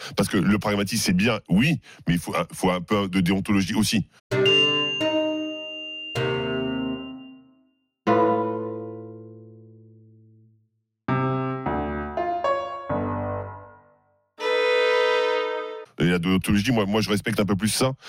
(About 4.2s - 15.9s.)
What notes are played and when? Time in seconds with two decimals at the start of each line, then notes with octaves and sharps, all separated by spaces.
4.31 C3 G3 D4
4.46 D3 F7
5.01 D#4
6.15 D#2 C3 A#3
8.07 A2 F4 B4
11.08 C3
11.66 D2
12.17 F4
12.44 C#5
12.89 G1
14.40 D#4 A4 B4